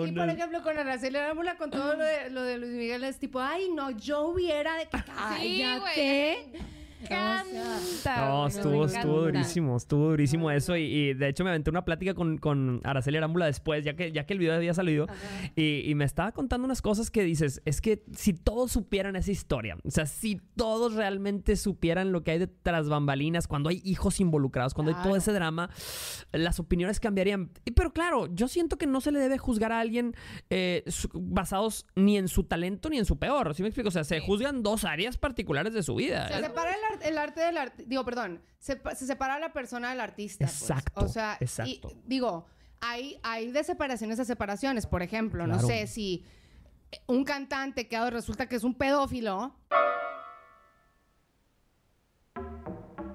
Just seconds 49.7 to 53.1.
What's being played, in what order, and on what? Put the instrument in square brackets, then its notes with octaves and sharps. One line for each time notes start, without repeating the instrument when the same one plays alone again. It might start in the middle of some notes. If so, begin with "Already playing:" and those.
[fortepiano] D5 E5 F5 C#6 D#6
[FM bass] D#2
D1
C2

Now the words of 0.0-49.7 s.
Y por ejemplo, con Araceli Arámbula, con todo lo de, lo de Luis Miguel, es tipo, ay, no, yo hubiera de que cállate. Canta. No, estuvo, estuvo encanta. durísimo, estuvo durísimo eso. Y, y de hecho me aventé una plática con, con Araceli Arámbula después, ya que, ya que el video había salido. Y, y me estaba contando unas cosas que dices, es que si todos supieran esa historia, o sea, si todos realmente supieran lo que hay detrás bambalinas, cuando hay hijos involucrados, cuando hay todo ese drama, las opiniones cambiarían. Y- Pero claro, yo siento que no se le debe juzgar a alguien eh, basados ni en su talento ni en su peor. ¿Sí me explico? O sea, se juzgan dos áreas particulares de su vida. Se separa el, ar- el arte del arte, digo, perdón, se, pa- se separa la persona del artista. pues. Exacto, O sea, y, digo, hay, hay de separaciones a separaciones. Por ejemplo, no sé si un cantante que ahora resulta que es un pedófilo,